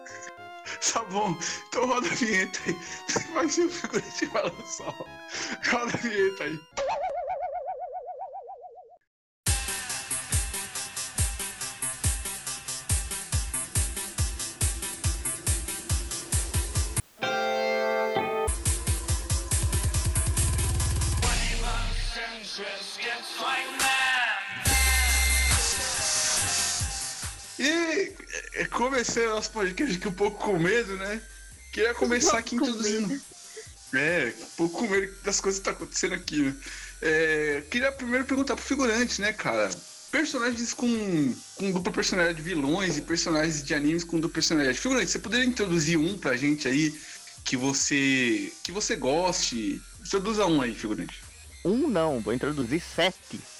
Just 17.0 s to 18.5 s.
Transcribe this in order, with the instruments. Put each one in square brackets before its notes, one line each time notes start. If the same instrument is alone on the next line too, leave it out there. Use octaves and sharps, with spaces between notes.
[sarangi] A3 [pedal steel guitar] G4 F5 G5 [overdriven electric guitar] C5
[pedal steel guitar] G4 A4 D#5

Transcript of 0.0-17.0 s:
Tá bom, então roda a vinheta aí. Vai ser o figurante falando só. Roda a vinheta aí.